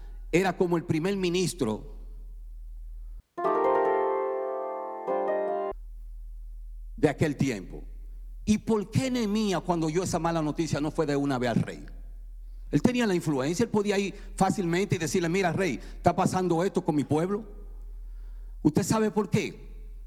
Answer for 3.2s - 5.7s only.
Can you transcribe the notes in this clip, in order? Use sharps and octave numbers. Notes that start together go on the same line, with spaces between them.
F4
A3 D#4 G4
A#4
C5
A#4
A4
G3 D4 F4 C5
D#5
F5